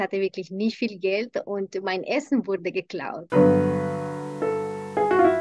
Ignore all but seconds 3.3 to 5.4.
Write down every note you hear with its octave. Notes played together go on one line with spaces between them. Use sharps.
G2 D3 F#3 B3 B4
A4
G#4
F#4
F4
E4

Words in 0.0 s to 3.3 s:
hatte wirklich nicht viel Geld und mein Essen wurde geklaut.